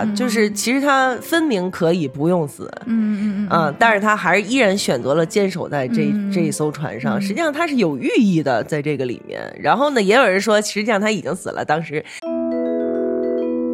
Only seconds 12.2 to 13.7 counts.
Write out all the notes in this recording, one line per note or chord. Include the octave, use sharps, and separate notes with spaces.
B3 E4 E5
B4
G#4
F#4
F#4
B4
B3 E4 B4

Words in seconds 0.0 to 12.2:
嗯就是其实他分明可以不用死，嗯嗯嗯，但是他还是依然选择了坚守在这、嗯这一艘船上。嗯实际上他是有寓意的，在这个里面。然后呢，也有人说，实际上他已经死了，当时